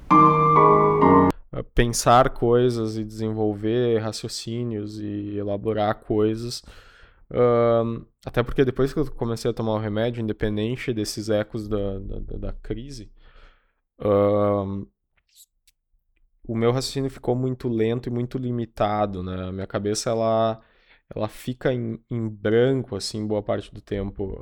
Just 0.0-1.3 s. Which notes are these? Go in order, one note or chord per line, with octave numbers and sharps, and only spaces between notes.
D#3 C6 D6
G#3 B5 C#6
F#2 A#5 C6